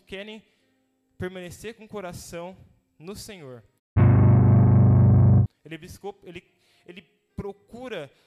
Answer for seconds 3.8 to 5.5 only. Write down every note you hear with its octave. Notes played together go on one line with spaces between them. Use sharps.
G2 B2 F3